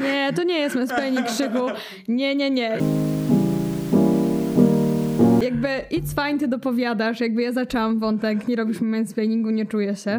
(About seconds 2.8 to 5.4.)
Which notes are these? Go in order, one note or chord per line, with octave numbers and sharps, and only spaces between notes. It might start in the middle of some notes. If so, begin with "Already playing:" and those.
Already playing: D#3 G#3 C4
C#3 E3 G3
E3 G3 A#3 C#4 E4
D#3 G3 A#3
A#2 F#3 A#3 C#4